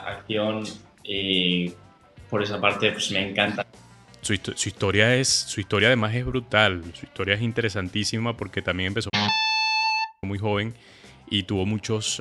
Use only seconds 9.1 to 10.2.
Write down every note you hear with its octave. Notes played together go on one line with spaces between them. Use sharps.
G#2
A5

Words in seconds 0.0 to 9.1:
acción y por esa parte pues me encanta. Su, historia es, su historia además es brutal, su historia es interesantísima porque también empezó